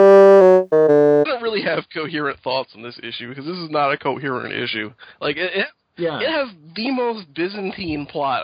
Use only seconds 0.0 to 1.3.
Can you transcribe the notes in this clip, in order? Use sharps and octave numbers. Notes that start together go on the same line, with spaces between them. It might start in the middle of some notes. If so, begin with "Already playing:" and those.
Already playing: G3
F#3
D#3
D3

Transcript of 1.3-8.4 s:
don't really have coherent thoughts on this issue because this is not a coherent issue. Like it, it, Yeah. it has the most Byzantine plot